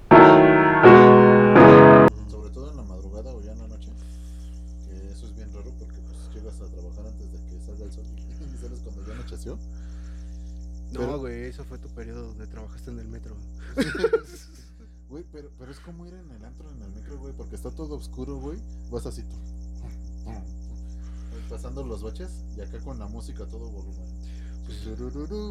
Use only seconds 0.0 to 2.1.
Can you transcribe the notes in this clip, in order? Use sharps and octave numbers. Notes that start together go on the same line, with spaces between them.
D#3 F#3 A3 E4
B2 G#3 B3 F#4
F#2 C#3 E3 G#3 B3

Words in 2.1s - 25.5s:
sobre todo en la madrugada o ya en la noche, que eso es bien raro porque pues llegas a trabajar antes de que salga el sol y sales cuando ya anocheció. No, Pero- güey, eso fue tu periodo donde trabajaste en el metro. Güey, pero, pero es como ir en el antro en el micro, güey, porque está todo oscuro, güey. Vas así tú. Pasando los baches y acá con la música a todo volumen.